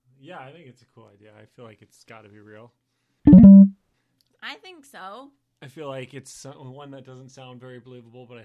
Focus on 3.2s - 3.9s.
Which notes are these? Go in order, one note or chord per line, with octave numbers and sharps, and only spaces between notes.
D4
F#3
A#3
G3